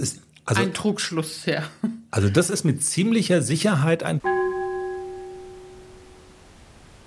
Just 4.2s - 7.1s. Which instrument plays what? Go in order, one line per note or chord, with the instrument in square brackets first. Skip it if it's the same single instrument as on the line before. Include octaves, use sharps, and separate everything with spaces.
[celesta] F#4 G5 G#6